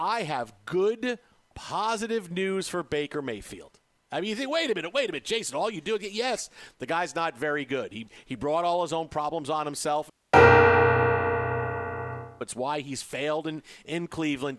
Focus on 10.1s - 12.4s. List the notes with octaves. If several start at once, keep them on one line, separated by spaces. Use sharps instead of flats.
F#1 B1 A#4 G5 F6